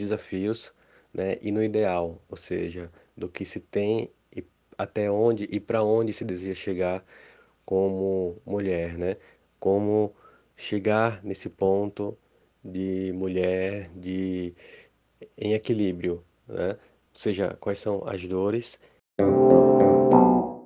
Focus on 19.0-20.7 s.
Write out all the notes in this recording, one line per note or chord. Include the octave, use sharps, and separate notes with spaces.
D2 G2 C3 G3
F2
G2
B1 B2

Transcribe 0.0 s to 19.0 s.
desafios né, e no ideal, ou seja, do que se tem e até onde e para onde se deseja chegar como mulher, né? Como chegar nesse ponto de mulher de em equilíbrio, né? Ou seja, quais são as dores